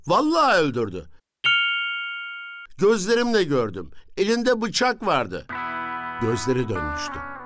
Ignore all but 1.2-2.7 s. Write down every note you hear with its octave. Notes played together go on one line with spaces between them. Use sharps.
F6 C#7 F7 G7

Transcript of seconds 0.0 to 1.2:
Vallahi öldürdü.